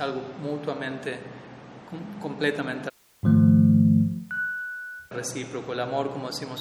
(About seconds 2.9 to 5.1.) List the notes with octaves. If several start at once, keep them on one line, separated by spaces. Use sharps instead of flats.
G#2 D#3 F3 A3
F#6